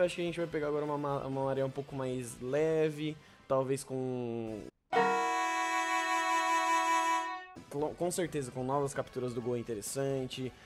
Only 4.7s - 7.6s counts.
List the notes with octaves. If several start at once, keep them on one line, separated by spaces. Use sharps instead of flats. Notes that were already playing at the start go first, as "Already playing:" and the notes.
E4 F#4 A#4 F5 F#5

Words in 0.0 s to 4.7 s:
acho que a gente vai pegar agora uma, ma- uma área um pouco mais leve, talvez com.